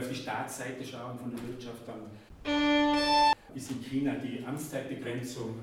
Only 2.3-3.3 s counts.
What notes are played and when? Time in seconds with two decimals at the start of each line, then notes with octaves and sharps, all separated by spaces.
2.45 D4
2.95 A5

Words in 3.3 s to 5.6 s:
ist in China die Amtszeitbegrenzung